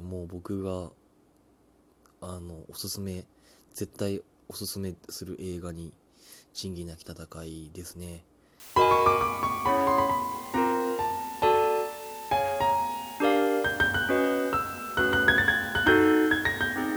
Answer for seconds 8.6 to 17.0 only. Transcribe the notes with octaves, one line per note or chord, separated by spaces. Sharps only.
F#4 A#4 D#5 G#5 B5
C#6
D6
D6
C#6
C#4 E4 G#4 C#5 F#5 B5
C6
B5
B5
C4 F4 A#4 A#5
A5
F#4 A4 D5 A5
G#4 C#5 F5 G#5
A#5
D4 G4 A#4 D5 F5
G6
G6
F#6
C#4 F#4 B4 D#5
E6
A3 C#4 F#4 B4 F#6
F#6
G#6
A6
G#6
F#6
D#4 F#4 A4 G6
G#6
A#6
G6
C4 D#4 G#4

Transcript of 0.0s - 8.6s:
もう僕が、あの、おすすめ、絶対おすすめする映画に、仁義なき戦いですね。